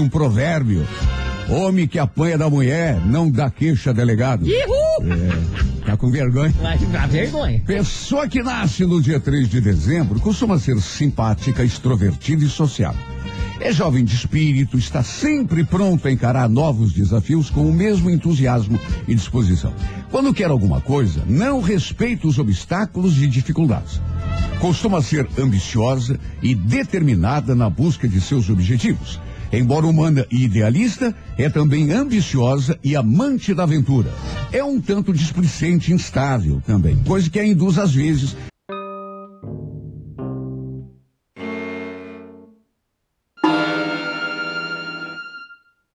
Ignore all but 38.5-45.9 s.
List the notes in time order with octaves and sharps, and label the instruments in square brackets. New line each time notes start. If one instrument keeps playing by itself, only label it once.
[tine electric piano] G3 D#6
G#1 D2
C2 C3
[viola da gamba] F#2 A3
[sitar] E2 G2 D#3 [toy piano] D#4 B5 [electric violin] F6